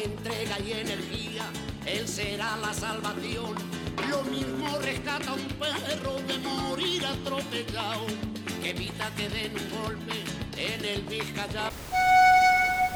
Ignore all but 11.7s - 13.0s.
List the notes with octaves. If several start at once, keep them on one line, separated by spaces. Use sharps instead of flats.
F#5